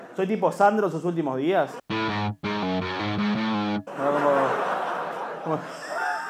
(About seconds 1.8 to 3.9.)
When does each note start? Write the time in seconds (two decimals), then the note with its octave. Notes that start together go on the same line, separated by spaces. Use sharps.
1.90 A2
2.08 G#2
2.44 G#2
2.63 F#2
2.81 F#2
2.99 G#2
3.18 G#2
3.35 A2
3.54 G#2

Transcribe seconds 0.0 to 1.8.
Soy tipo Sandro sus últimos días.